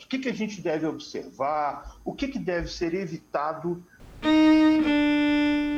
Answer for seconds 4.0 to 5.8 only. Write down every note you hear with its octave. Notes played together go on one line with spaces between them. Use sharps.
D#4
D4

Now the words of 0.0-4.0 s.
O que, que a gente deve observar? O que, que deve ser evitado